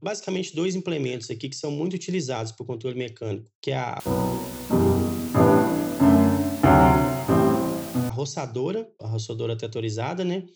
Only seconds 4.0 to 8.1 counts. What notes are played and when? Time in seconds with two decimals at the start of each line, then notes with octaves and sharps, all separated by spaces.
4.06 C2 B2 F#3 B3
4.70 F#1 E2 B2 G3
5.35 A1 A2 G3 B3 D4
6.00 F#2 D3 A3
6.63 D2 C3 F#3
7.28 A1 A2 G3 C4
7.95 B2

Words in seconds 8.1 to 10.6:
roçadora, a roçadora tratorizada, né?